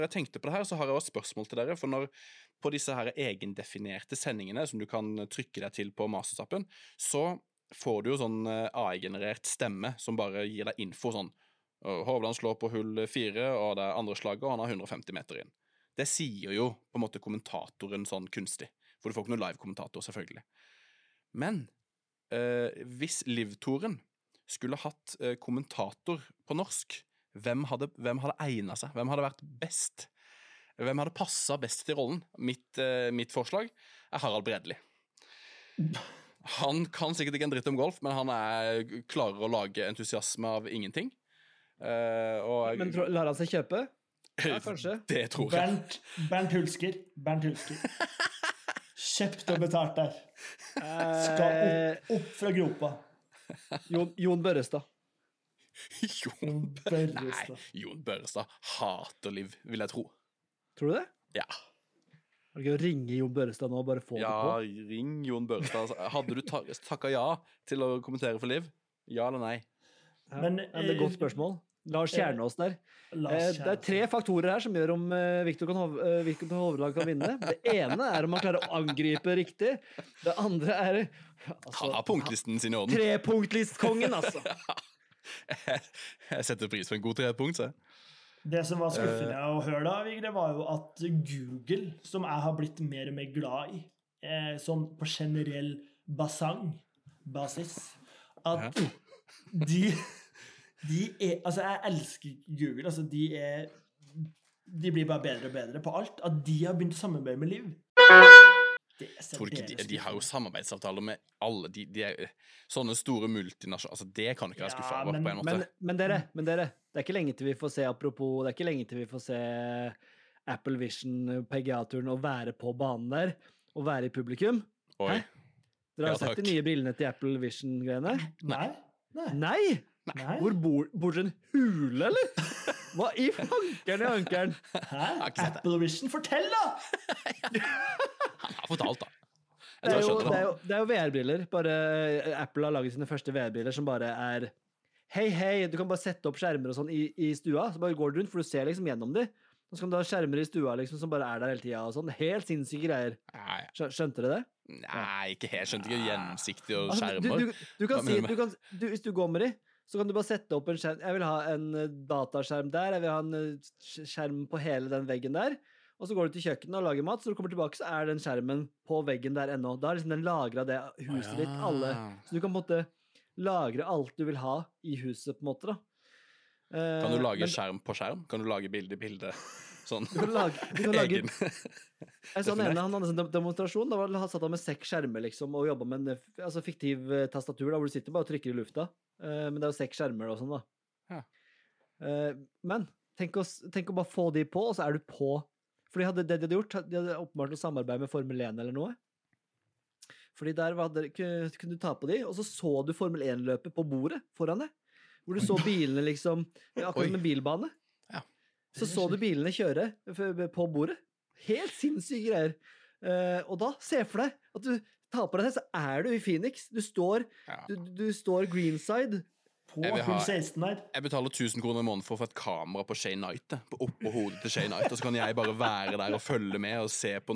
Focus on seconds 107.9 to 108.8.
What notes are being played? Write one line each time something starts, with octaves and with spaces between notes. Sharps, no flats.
B4
F#3
B4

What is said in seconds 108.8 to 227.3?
det er Tror du ikke de, de har jo samarbeidsavtaler med alle. De, de er, sånne store multinasjonale altså Det kan du ikke være Ja, skuffa over, men- på en måte. Men, men dere, men dere, det er ikke lenge til vi får se apropos, det er ikke lenge til vi får se Apple Vision PGA-turen og være på banen der, og være i publikum. Oi. Hæ? Dere har Ja, sett de nye brillene til Apple Vision-greiene? Nei. Nei. Nei! Nei. Hvor bor, bor dere en hule, eller? Hva i fankeren i ankeren? Hæ? Apple Vision, fortell, da! Han har fortalt, da. Det er jo, det er jo, det er jo VR-briller. Eh, Apple har laget sine første VR-briller som bare er Hei, hei, du kan bare sette opp skjermer og sånn i, i stua, så bare går du rundt, for du ser liksom gjennom de. Og så kan du ha skjermer i stua liksom som bare er der hele tida sånn. Helt sinnssyke greier. Skjønte dere det? nei, ikke helt. Skjønte ikke gjennomsiktig og Altså, du, skjermer. du, du kan si du du kan, du, Hvis du går med de, så kan du bare sette opp en skjerm. Jeg vil ha en eh, dataskjerm der, jeg vil ha en eh, skjerm på hele den veggen der. Og så går du til kjøkkenet og lager mat, så når du kommer tilbake, så er den skjermen på veggen der ennå. Da er liksom den lagra det huset ditt, alle. Så du kan på en måte lagre alt du vil ha i huset, på en måte, da. Eh, Kan du lage men skjerm på skjerm? Kan du lage bilde i bilde? Sånn. Du kan lage, du kan lage Egen. Jeg så han ene han hadde en demonstrasjon. Da var han satt han med seks skjermer liksom, og jobba med en eh, altså, fiktiv eh, tastatur da, hvor du sitter bare og trykker i lufta. Eh, men det er jo seks skjermer og sånn, da. Ja. Eh, men tenk å, tenk å bare få de på, og så er du på. For de hadde, det de hadde gjort, de hadde åpenbart noe samarbeid med Formel 1 eller noe. Fordi der var det, kunne, du ta på de, og så så du Formel 1-løpet på bordet foran deg. Hvor du så bilene liksom Akkurat med bilbane. Ja. Så så du bilene kjøre på bordet. Helt sinnssyke greier. Eh, og da, se for deg at du tar på deg det, så er du i Phoenix. Du står, du, du står greenside. På Jeg hull 16 der. Jeg betaler 1000 kroner i måneden for å få et kamera på Shay Knight. på- Oppå hodet til Shay Knight, og så kan jeg bare være der og følge med og se på